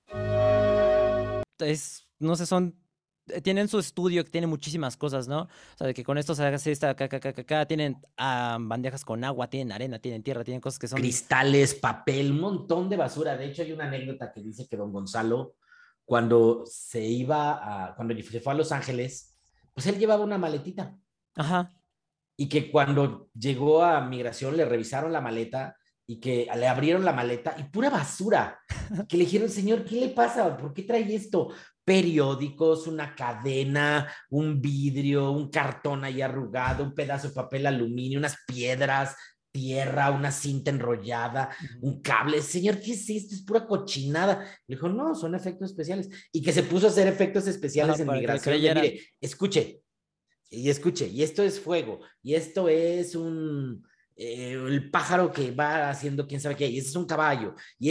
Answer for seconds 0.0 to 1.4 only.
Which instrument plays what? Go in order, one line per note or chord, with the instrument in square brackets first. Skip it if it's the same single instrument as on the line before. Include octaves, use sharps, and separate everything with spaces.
[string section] G#1 G#3 F#4 D#5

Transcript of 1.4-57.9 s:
es, no sé, son tienen su estudio que tiene muchísimas cosas, ¿no? O sea, de que con esto se hace esta acá, acá, acá, acá, tienen bandejas con agua, tienen arena, tienen tierra, tienen cosas que son... Cristales, papel, un montón de basura. De hecho, hay una anécdota que dice que don Gonzalo, cuando se iba a, cuando se fue a Los Ángeles, pues él llevaba una maletita. Ajá. Y que cuando llegó a migración le revisaron la maleta y que le abrieron la maleta y pura basura. Que le dijeron, señor, ¿qué le pasa? ¿Por qué trae esto? Periódicos, una cadena, un vidrio, un cartón ahí arrugado, un pedazo de papel aluminio, unas piedras, tierra, una cinta enrollada, un cable. Señor, ¿qué es esto? Es pura cochinada. Le dijo, no, son efectos especiales. Y que se puso a hacer efectos especiales en migración. mire, escuche, y escuche, y esto es fuego, y esto es un eh, el pájaro que va haciendo quién sabe qué, y este es un caballo, y